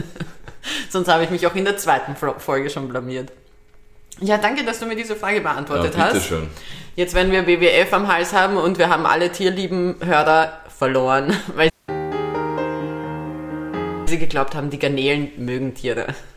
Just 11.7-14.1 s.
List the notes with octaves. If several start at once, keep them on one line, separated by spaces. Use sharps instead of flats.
D#2 G4
D#3 G#4
D#3 A#4
D#3 C5
D#3
D#2
D#3
D#3
F2 G#4